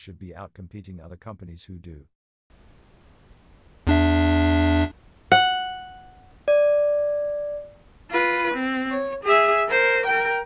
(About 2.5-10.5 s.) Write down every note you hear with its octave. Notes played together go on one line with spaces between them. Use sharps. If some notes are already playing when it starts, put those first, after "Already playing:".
E2 D4 E5
F#5
D5
F4 B4
C4
C#5
G#4 E5
A#4 C5
A#4 G5